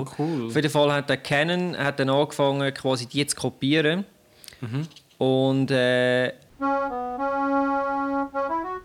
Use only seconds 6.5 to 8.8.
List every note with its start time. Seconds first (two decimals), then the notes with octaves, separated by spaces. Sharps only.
6.61 C#4
6.90 B3
7.18 C#4
8.34 C#4
8.49 E4
8.64 F#4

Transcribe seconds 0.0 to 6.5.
Aber cool. Auf jeden Fall hat der Canon hat dann angefangen, quasi die zu kopieren. Mhm. Und äh,